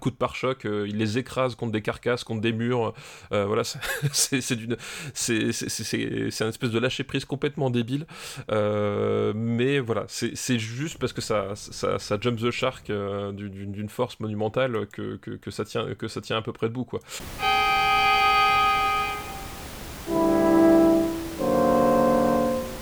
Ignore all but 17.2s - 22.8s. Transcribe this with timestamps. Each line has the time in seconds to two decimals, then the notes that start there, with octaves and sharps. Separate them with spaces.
17.40 G#4 G5
20.09 D2 G3 E4
21.39 D#2 D3 F#3 A#3 C5